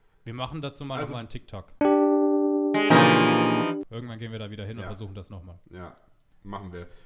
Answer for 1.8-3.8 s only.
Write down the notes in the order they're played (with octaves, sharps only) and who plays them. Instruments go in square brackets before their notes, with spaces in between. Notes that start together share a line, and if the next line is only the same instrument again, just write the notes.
[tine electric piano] D4 G4
[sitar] G#3
[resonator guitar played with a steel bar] A#2 C#3 A#3 [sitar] E3 F3 D#4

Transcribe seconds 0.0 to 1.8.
Wir machen dazu mal also, nochmal einen TikTok.